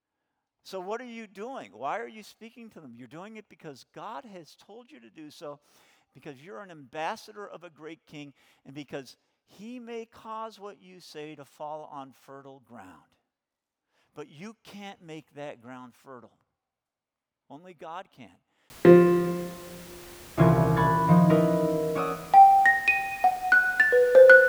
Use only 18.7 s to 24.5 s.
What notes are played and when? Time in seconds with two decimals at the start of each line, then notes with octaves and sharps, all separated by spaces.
18.85 F3
20.37 D#1 C2 E3 C#4 F4 G#6
20.76 B5 C#6 F#6 G#6 A6
21.08 D#3 F3 D#4
21.30 C#4 D#4 E4 A#4 B4 D#5
21.95 C#4 C#5 D5 F#5 D#6 E6
22.34 G5
22.66 A#6
22.88 D#7
23.24 F#5
23.52 F#6
23.80 A6
23.92 B4
24.15 C5
24.30 F#6